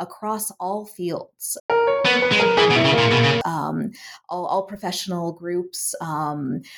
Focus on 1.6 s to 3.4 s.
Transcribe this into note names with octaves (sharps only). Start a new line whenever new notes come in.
A#4
C#5
B3 B4
B4
G#3
A#4
E3 G#4
B2
E4
C#3
A#3
A#2
B2
C#3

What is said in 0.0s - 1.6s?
across all fields,